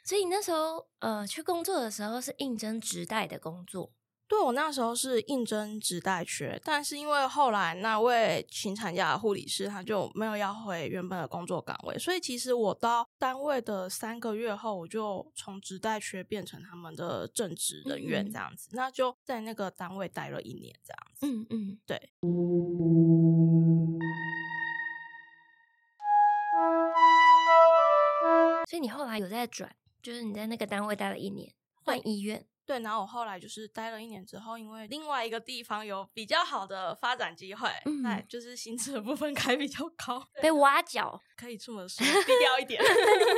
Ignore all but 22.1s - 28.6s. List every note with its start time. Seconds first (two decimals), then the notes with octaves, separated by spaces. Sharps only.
22.23 F3
22.79 E3
24.01 A#5
26.02 G#5
26.55 E4
26.95 B5
27.48 E5
27.78 D5
28.23 E4